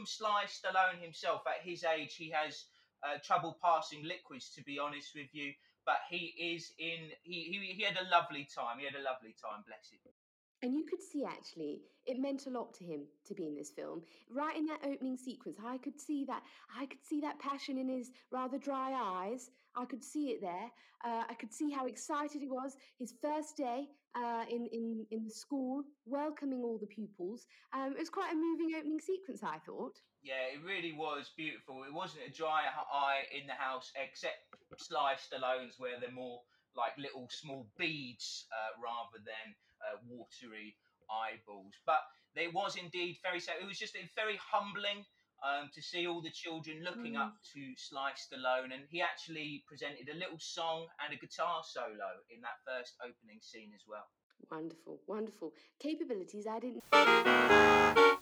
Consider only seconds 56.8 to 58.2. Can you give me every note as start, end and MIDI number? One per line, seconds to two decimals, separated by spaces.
56.93 57.02 55
56.93 57.02 62
56.93 57.02 69
56.93 57.02 70
56.93 57.02 74
57.05 57.19 53
57.05 57.19 58
57.05 57.19 67
57.05 57.19 68
57.05 57.19 70
57.25 57.45 38
57.25 57.45 45
57.25 57.45 51
57.25 57.45 58
57.25 57.45 59
57.25 57.45 66
57.49 57.89 39
57.49 57.89 44
57.49 57.89 68
57.96 58.11 61
57.96 58.11 62
57.96 58.11 66
57.96 58.11 70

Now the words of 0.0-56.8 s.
Sly Stallone himself. At his age, he has uh, trouble passing liquids, to be honest with you. But he is in. He, he he had a lovely time. He had a lovely time. Bless him. And you could see actually, it meant a lot to him to be in this film. Right in that opening sequence, I could see that. I could see that passion in his rather dry eyes. I could see it there. Uh, I could see how excited he was. His first day uh, in in in the school, welcoming all the pupils. Um, it was quite a moving opening sequence, I thought. Yeah, it really was beautiful. It wasn't a dry eye in the house, except Sly Stallone's, where they're more like little small beads uh, rather than uh, watery eyeballs. But it was indeed very sad. It was just a very humbling um, to see all the children looking Mm. up to Sly Stallone, and he actually presented a little song and a guitar solo in that first opening scene as well. Wonderful, wonderful capabilities I didn't